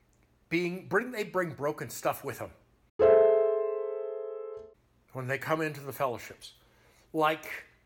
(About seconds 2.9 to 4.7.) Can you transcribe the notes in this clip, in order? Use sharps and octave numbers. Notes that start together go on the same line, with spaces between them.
G#4 A4 C5 E5